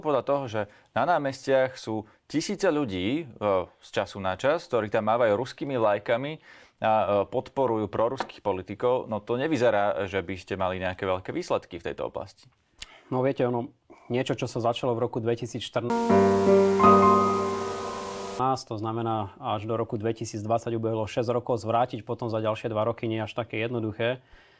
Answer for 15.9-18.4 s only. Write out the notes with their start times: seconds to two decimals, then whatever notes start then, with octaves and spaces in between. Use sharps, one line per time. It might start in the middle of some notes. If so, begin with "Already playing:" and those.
Already playing: A#3
16.10 G2
16.46 G3
16.79 C6
16.83 G2 D#6
17.02 C6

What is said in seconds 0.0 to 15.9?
podľa toho, že na námestiach sú tisíce ľudí z času na čas, ktorí tam mávajú ruskými lajkami, a e, podporujú proruských politikov, no to nevyzerá, že by ste mali nejaké veľké výsledky v tejto oblasti. No viete, ono, niečo, čo sa začalo v roku 2014,